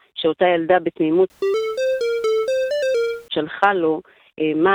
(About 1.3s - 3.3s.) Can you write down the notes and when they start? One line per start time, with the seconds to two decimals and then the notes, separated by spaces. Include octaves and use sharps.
1.42 G4
1.54 A4
1.77 C5
2.01 A#4
2.24 A4
2.48 C5
2.71 D5
2.82 C5
2.94 A#4